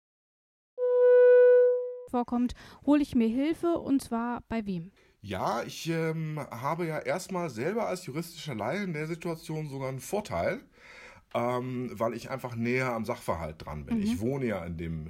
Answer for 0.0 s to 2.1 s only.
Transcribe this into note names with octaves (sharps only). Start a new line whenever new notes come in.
B4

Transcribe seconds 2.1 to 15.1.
vorkommt, hole ich mir Hilfe und zwar bei wem? Ja, ich ähm, habe ja erstmal selber als juristischer Laie in der Situation sogar einen Vorteil ähm, weil ich einfach näher am Sachverhalt dran bin. Mhm. Ich wohne ja in dem